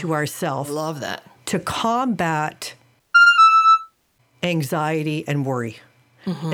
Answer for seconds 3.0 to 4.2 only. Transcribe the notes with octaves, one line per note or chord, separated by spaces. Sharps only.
F6
F6
E6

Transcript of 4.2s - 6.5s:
anxiety and worry. Mm-hmm.